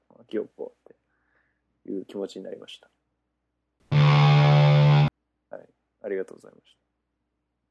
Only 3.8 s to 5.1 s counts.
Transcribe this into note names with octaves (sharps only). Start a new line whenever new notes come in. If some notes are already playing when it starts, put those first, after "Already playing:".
D2